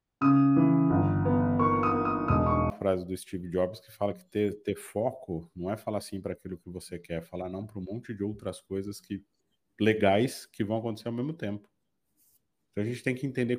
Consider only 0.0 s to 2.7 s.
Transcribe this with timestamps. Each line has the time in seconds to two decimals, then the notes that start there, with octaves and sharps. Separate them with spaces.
0.21 C#3 D#6
0.56 E3
0.90 G1
1.25 B3
1.59 A#3 C#6
1.83 D#6
1.94 A#3
2.05 D#6
2.28 E1 D#6
2.46 C#6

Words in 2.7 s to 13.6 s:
frase do Steve Jobs que fala que ter, ter foco não é falar sim para aquilo que você quer, é falar não para um monte de outras coisas que legais que vão acontecer ao mesmo tempo. Então a gente tem que entender